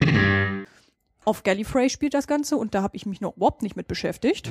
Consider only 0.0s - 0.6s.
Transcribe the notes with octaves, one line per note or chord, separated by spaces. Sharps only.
C3
D3
G2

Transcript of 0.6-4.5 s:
Auf Gallifrey spielt das Ganze und da habe ich mich noch überhaupt nicht mit beschäftigt.